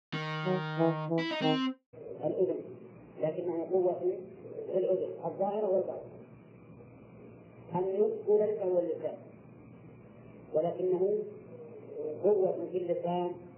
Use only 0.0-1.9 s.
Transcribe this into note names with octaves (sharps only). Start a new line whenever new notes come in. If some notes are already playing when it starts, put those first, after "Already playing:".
D#3
F#3
E3
E3
E4
D#4
D#3 C4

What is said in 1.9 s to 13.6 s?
الأذن لكنه قوة في الأذن الظاهرة والباطنة. النطق ليس هو اللسان ولكنه قوة في اللسان